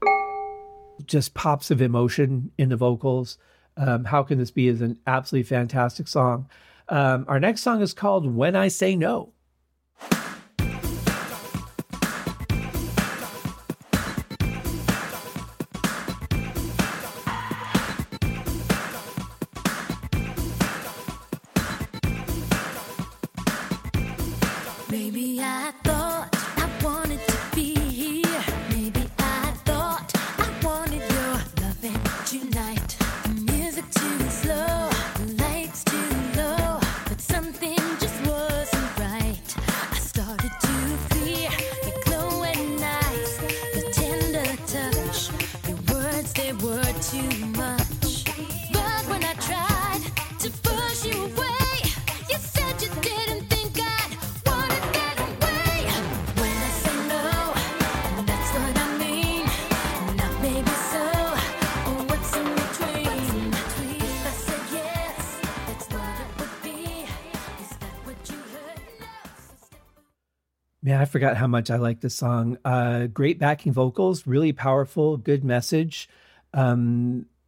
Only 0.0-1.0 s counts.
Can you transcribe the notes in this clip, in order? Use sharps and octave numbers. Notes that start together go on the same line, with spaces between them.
G#4 G5